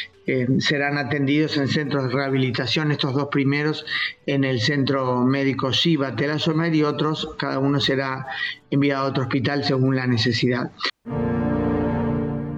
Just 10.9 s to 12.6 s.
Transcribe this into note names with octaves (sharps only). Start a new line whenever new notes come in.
F1 A#1 D3 A#3